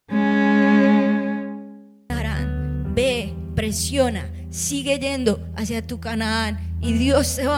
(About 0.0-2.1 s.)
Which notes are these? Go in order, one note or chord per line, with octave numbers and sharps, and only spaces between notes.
G#3 C#4